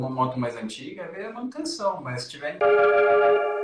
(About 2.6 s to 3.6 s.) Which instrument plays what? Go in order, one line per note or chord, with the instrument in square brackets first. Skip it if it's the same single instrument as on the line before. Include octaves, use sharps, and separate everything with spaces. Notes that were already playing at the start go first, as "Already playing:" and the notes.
[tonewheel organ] G#4 D5 F5